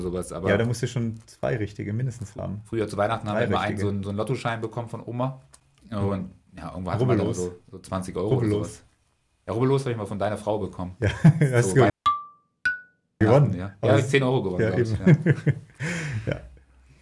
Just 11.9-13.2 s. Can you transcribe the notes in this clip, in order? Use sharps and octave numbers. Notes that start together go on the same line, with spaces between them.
D6
F#6